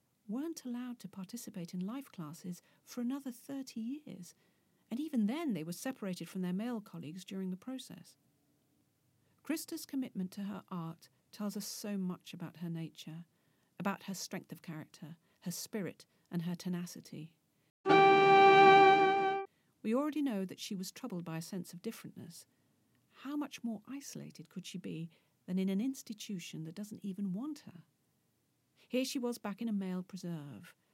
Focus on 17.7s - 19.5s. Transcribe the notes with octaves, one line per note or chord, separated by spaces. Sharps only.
G4 G5